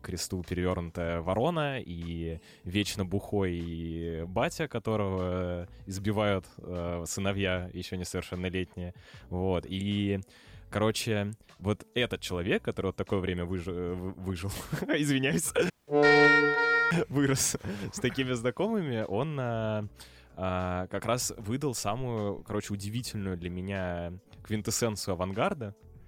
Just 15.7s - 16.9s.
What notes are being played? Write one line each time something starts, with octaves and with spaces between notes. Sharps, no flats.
D3
A#4
A#4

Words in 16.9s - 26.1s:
вырос с такими знакомыми, он а, а, как раз выдал самую, короче, удивительную для меня квинтэссенцию авангарда.